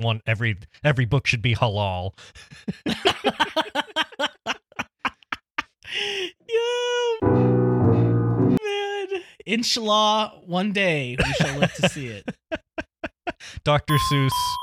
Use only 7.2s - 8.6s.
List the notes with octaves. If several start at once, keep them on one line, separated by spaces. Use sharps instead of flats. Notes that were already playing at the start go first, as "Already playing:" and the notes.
B1 B2 F#3 G4 B4
A#1 A#2 A#3
C#3 F#3 B3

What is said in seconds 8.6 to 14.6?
man. Inshallah, one day we shall live to see it. Dr. Seuss,